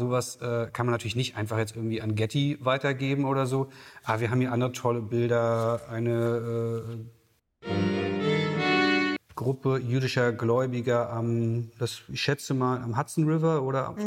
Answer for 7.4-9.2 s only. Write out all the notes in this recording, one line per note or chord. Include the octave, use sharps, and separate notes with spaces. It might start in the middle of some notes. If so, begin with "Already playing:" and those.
G2 F3 A#4
D#3 A4
G3 D4 F#4